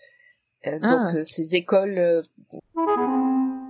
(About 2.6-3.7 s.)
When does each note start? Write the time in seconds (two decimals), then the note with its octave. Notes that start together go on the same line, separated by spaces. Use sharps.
2.77 E4
2.87 G#4
2.97 B3
3.07 C4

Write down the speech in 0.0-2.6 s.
Euh, Ah. Donc euh, ces écoles euh,